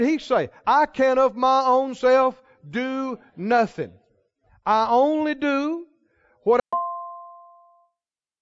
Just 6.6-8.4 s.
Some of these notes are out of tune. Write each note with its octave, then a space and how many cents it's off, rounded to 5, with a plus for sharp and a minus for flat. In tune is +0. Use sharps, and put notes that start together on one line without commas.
F5 -25 C6 +0